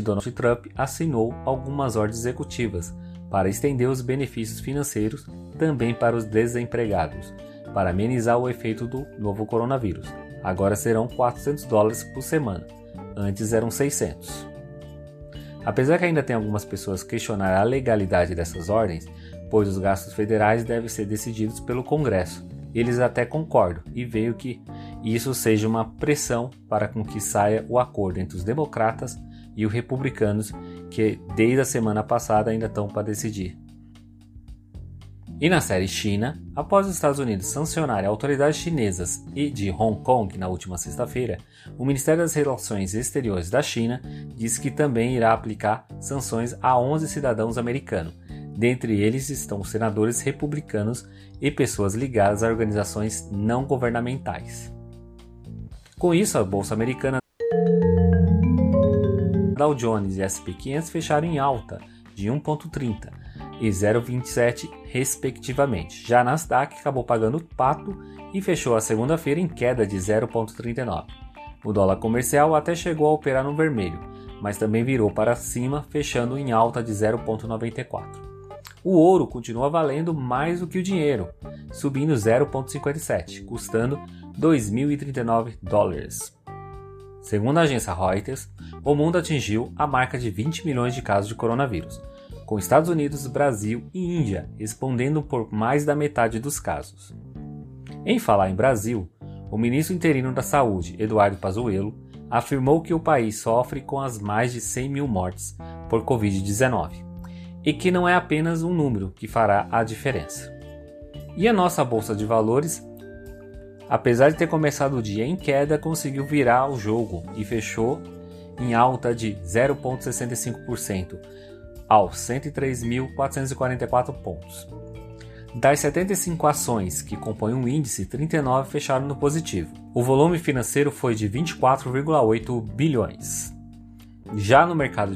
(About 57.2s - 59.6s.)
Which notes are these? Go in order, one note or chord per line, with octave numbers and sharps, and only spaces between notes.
A#4
F3 A4
F3 A4
F2 A#4
F3
E3
G#3
B3
G#3 C5
G#2 C#5
G#4
G#2
G#4
G#2 G4
F3
G#3 G4